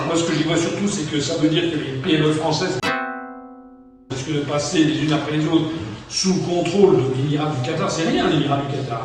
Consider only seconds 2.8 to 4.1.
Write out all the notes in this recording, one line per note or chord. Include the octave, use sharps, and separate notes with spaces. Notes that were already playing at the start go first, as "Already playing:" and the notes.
B3 C4 F#4 B4 E5